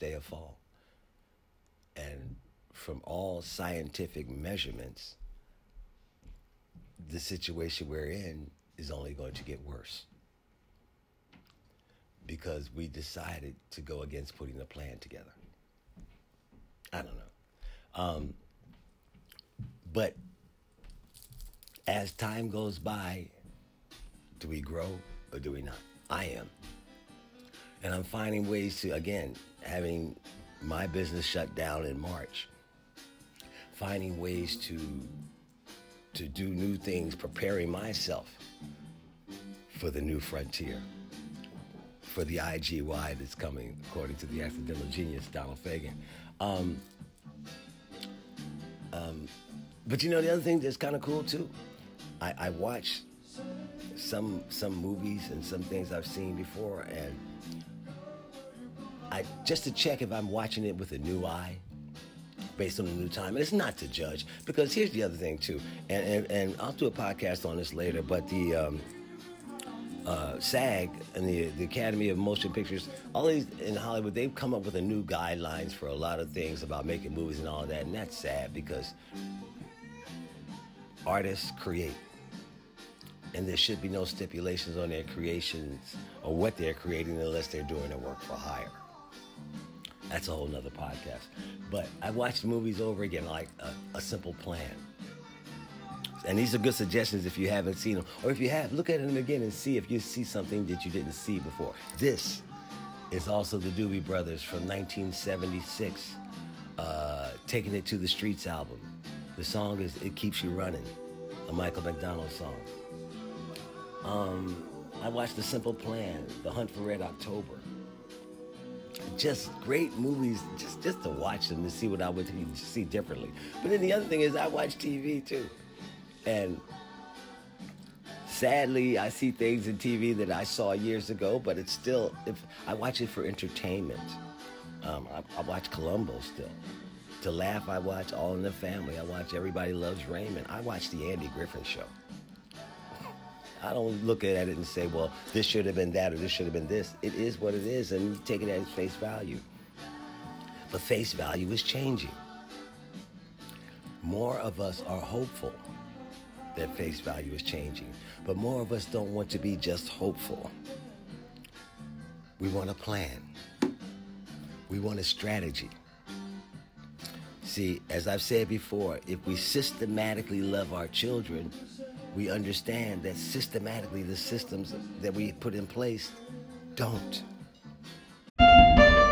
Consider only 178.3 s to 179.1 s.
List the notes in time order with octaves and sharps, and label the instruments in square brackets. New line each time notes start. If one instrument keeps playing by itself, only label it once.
[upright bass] B3 [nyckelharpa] F5
[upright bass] B3
[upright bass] B3 [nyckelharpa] D5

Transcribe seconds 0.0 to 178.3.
day of fall. And from all scientific measurements, the situation we're in is only going to get worse because we decided to go against putting a plan together. I don't know. Um, but as time goes by, do we grow or do we not? I am. And I'm finding ways to, again, having my business shut down in March, finding ways to to do new things, preparing myself for the new frontier, for the IGY that's coming, according to the accidental genius Donald Fagen. Um, um, but you know, the other thing that's kind of cool too, I, I watch some some movies and some things I've seen before, and I just to check if I'm watching it with a new eye, based on the new time. And it's not to judge, because here's the other thing too, and and, and I'll do a podcast on this later. But the um, uh, SAG and the the Academy of Motion Pictures, all these in Hollywood, they've come up with a new guidelines for a lot of things about making movies and all that, and that's sad because artists create and there should be no stipulations on their creations or what they're creating unless they're doing their work for hire. That's a whole nother podcast. But I watched movies over again, like a, a, Simple Plan. And these are good suggestions if you haven't seen them. Or if you have, look at them again and see if you see something that you didn't see before. This is also the Doobie Brothers from 1976, uh, Taking It to the Streets album. The song is It Keeps You Running, a Michael McDonald song. Um, I watched The Simple Plan, The Hunt for Red October. Just great movies, just just to watch them to see what I would see differently. But then the other thing is, I watch TV too, and sadly, I see things in TV that I saw years ago. But it's still, if I watch it for entertainment, um, I, I watch Columbo still. To laugh, I watch All in the Family. I watch Everybody Loves Raymond. I watch The Andy Griffith Show. I don't look at it and say, well, this should have been that or this should have been this. It is what it is, and take it at face value. But face value is changing. More of us are hopeful that face value is changing, but more of us don't want to be just hopeful. We want a plan, we want a strategy. See, as I've said before, if we systematically love our children, we understand that systematically the systems that we put in place don't.